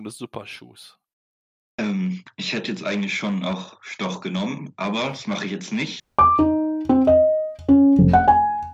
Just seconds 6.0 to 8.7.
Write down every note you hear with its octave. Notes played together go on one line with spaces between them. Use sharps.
D6
D#4
C4
D#5
C#4
F1
F#5
G#5